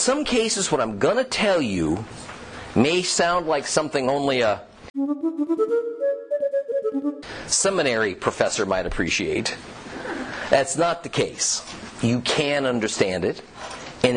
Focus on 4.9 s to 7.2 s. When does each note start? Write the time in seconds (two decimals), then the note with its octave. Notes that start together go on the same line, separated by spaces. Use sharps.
4.95 C#4
5.07 D4
5.22 E4
5.38 D4
5.48 E4
5.58 A4
5.69 A#4
6.01 C#5
6.31 D5
6.41 C#5
6.52 C#5
6.68 A#4
6.73 C#5
6.83 A4
6.93 C#4
7.03 D4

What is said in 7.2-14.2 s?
seminary professor might appreciate, that's not the case. You can understand it, and